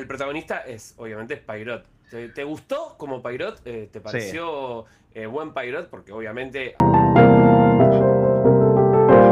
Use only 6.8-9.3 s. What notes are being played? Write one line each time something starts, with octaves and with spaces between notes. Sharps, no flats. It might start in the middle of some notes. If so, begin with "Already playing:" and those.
Already playing: E2 C3 G3 A#3 C5 A#5
A5
E2 C3 G3 A#3 F5
C3 G3 A#3 E5
C5
C5
C3 G3 A#3 A#4
A4
G4
A4
A#2 G3 A#3 C5